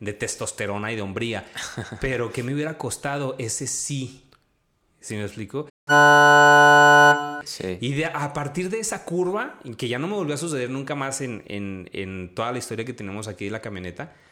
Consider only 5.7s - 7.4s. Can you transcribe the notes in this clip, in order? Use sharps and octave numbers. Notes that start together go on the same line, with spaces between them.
D3 F#6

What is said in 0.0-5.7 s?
testosterona y de hombría. pero ¿qué me hubiera costado ese sí? ¿Sí me explico?